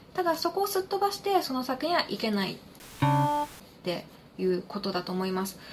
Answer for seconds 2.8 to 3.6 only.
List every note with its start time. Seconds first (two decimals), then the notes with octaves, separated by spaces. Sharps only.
3.02 C#3 D4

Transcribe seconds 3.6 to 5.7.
ていうことだと思います。